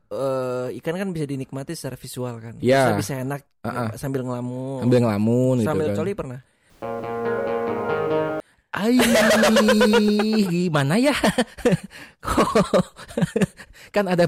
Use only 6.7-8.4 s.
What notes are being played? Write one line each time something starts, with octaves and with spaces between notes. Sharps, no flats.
A#2 C#5
A#2
G#3 A#4
C#5
A#2 A#4
G#2 G#4
A#4
D#3 G#4
D#3 D#4